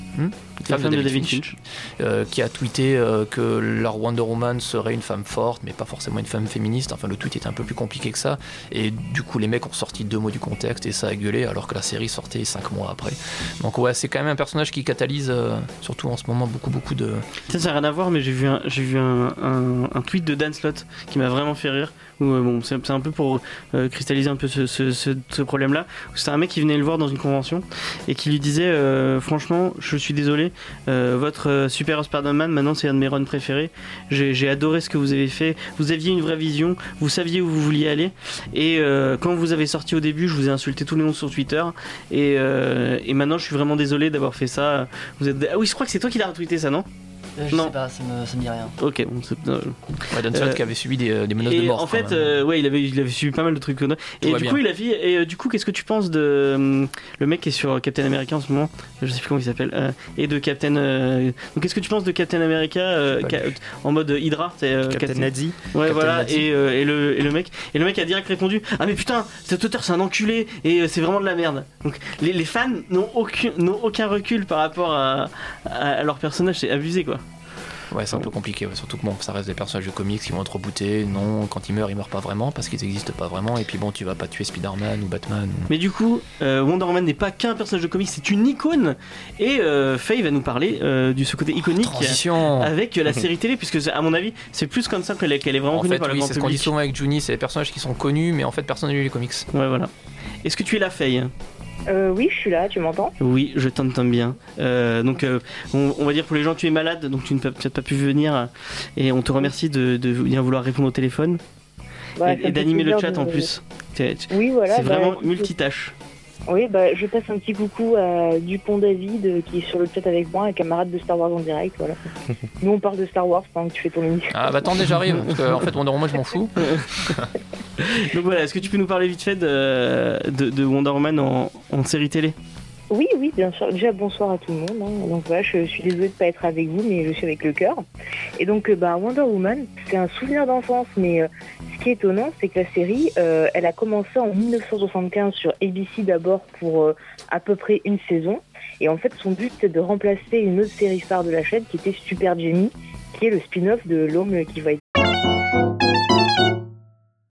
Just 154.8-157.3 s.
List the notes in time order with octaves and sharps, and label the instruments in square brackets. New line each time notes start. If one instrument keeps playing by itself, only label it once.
[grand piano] F#2 F3 A3 F4 [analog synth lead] C#5
[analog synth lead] F5
F#5
[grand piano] F#2 F3 A3 F4
G#2 F3 B3 F4
[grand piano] G#2 F3 B3 F4 [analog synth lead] G#5
[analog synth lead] A5
[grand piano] A2 F#3 A3 F4 [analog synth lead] B5
[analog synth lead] A5
G#5
[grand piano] A2 F#3 A3 F4 [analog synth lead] F#5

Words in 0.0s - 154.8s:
Hmm? La femme de David Finch. euh, qui a tweeté euh, que leur Wonder Woman serait une femme forte, mais pas forcément une femme féministe. Enfin, le tweet était un peu plus compliqué que ça. Et du coup, les mecs ont sorti deux mots du contexte et ça a gueulé, alors que la série sortait cinq mois après. Donc, ouais, c'est quand même un personnage qui catalyse, euh, surtout en ce moment, beaucoup, beaucoup de. Ça, ça n'a rien à voir, mais j'ai vu, un, j'ai vu un, un- un tweet de Dan Slott qui m'a vraiment fait rire. Bon, c'est, un peu pour euh, cristalliser un peu ce, ce- problème-là. C'était un mec qui venait le voir dans une convention et qui lui disait euh, Franchement, je suis désolé, euh, votre Super Spider-Man, maintenant, c'est un de mes runs préférés. J'ai, adoré ce que vous avez fait. Vous aviez une vraie vision, vous saviez où vous vouliez aller. Et quand vous avez sorti au début, je vous ai insulté tous les noms sur Twitter. Et, et maintenant, je suis vraiment désolé d'avoir fait ça. Vous êtes... Ah oui, je crois que c'est toi qui l'as retweeté, ça, non? Euh, je Non. sais pas, ça me, ça me dit rien. Ok, bon, c'est- euh, Ouais, Dan Slott Euh, qui avait subi des, des menaces de Et mort. en fait, euh, ouais, il avait, il avait suivi pas mal de trucs. Et Tout va du bien. coup, il a vu. Et euh, du coup, qu'est-ce que tu penses de le mec qui est sur Captain America en ce moment? Je sais plus comment il s'appelle. euh, et de Captain. euh, donc, qu'est-ce que tu penses de Captain America euh, ca- en mode Hydra c'est, euh, Captain Nazi. Ouais, Captain voilà. Nazi. Et, euh, et le, et le mec, et le mec a direct répondu Ah mais putain, cet auteur c'est un enculé et euh, c'est vraiment de la merde. Donc les, les fans n'ont aucun, n'ont aucun recul par rapport à, à, à leur personnage, c'est abusé quoi. Ouais, c'est un peu compliqué, ouais. surtout que bon, ça reste des personnages de comics qui vont être rebootés. Non, quand ils meurent, ils meurent pas vraiment parce qu'ils existent pas vraiment. Et puis bon, tu vas pas tuer Spider-Man ou Batman. ou- Mais du coup, euh, Wonder Woman n'est pas qu'un personnage de comics, c'est une icône. Et euh, Faye va nous parler euh, du ce côté iconique Transition avec la série télé, puisque à mon avis, c'est plus comme ça qu'elle est, qu'elle est vraiment En connue fait, par le oui, grand c'est ce qu'on dit public. souvent avec Juni, c'est les personnages qui sont connus, mais en fait, personne n'a lu les comics. Ouais, voilà. Est-ce que tu es la Faye? Euh, oui, je suis là, tu m'entends Oui, je t'entends bien. Euh, donc, euh, on, on va dire pour les gens, tu es malade, donc tu ne peux peut-être pas pu venir. Et on te remercie de, de bien vouloir répondre au téléphone Bah, et, d'animer le chat de- en plus. C'est c'est Oui, voilà. bah, vraiment multitâche. Oui, bah, je passe un petit coucou à Dupont David euh, qui est sur le chat avec moi, un camarade de Star Wars en direct. Voilà. Nous, on parle de Star Wars pendant que tu fais ton émission. Ah bah attendez, j'arrive. Parce en fait, Wonder Woman, je m'en fous. Donc voilà, est-ce que tu peux nous parler vite fait de, de, de Wonder Woman en, série télé? Oui, oui, bien sûr. Déjà, bonsoir à tout le monde. hein. Donc voilà, je, suis désolée de pas être avec vous, mais je suis avec le cœur. Et donc, euh, bah, Wonder Woman, c'est un souvenir d'enfance, mais euh, ce qui est étonnant, c'est que la série, euh, elle a commencé en 1975 sur ABC d'abord pour à peu près une saison. Et en fait, son but, c'est de remplacer une autre série phare de la chaîne qui était Super Jamie, qui est le spin-off de l'homme qui,